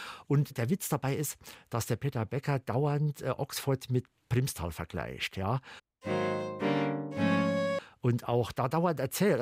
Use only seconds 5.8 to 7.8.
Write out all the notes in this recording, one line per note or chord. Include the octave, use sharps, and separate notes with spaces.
G#2 D#3 F#3 A#3 C5
D3 G3 A#3 C#4
G#2 F3 A3 C#4 C#5